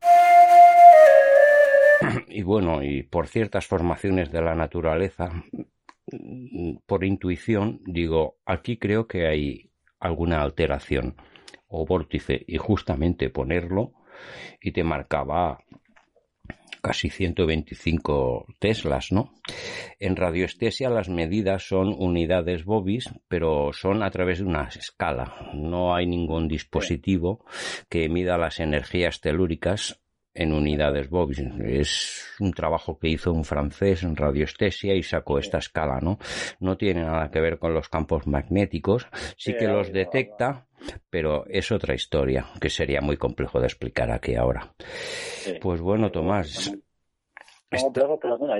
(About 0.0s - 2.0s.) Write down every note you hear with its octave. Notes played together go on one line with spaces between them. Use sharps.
F5
F5
F5
D#5
C#5
D5
C#5
D5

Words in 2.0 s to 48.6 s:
y bueno, y por ciertas formaciones de la naturaleza, mm, por intuición, digo, aquí creo que hay alguna alteración o vórtice y justamente ponerlo y te marcaba casi 125 teslas, ¿no? En radioestesia las medidas son unidades bobis, pero son a través de una escala. No hay ningún dispositivo que mida las energías telúricas en unidades bobis. Es un trabajo que hizo un francés en radioestesia y sacó esta escala, ¿no? No tiene nada que ver con los campos magnéticos, sí que los detecta, pero es otra historia que sería muy complejo de explicar aquí ahora. Pues bueno, Tomás, No, pero, pero mira,